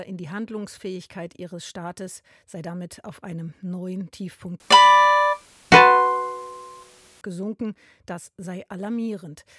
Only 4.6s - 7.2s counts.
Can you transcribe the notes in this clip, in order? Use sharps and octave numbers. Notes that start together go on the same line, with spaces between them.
D5 B5
F#4 B4 A5 C6